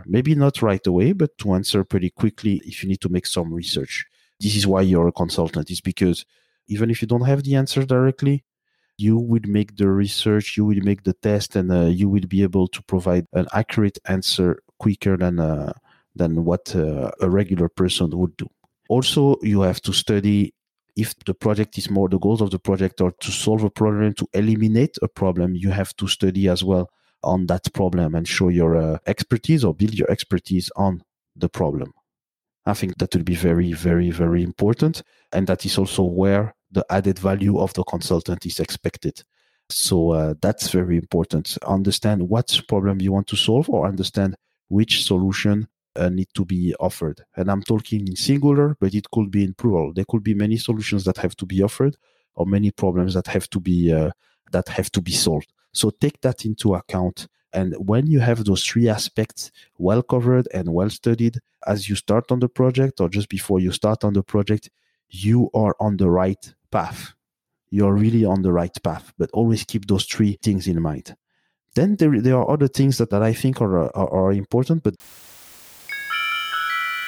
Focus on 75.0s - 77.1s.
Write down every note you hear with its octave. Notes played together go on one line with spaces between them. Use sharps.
G#6 C#7
E6 F6 A6 D7 F#7
F6 F#7
E6 F#6 G#6
B6